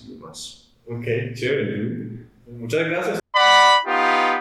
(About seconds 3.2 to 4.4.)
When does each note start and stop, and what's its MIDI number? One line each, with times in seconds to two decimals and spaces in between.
3.35 3.76 74
3.35 3.76 78
3.35 3.76 83
3.85 4.38 59
3.85 4.38 63
3.85 4.38 65
3.85 4.38 67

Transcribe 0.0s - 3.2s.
y demás. Ok, chévere. Muchas gracias,